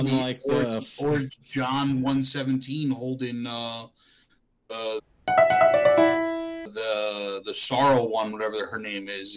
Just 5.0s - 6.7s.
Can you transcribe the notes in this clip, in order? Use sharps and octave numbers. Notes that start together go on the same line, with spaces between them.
F#5
E5
F#5
E5
D5
D5
E4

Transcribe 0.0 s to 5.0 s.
maybe unlike or, the or it's John one seventeen holding uh, uh,